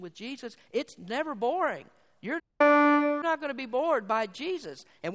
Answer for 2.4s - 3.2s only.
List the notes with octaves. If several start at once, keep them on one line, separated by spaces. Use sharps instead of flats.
D4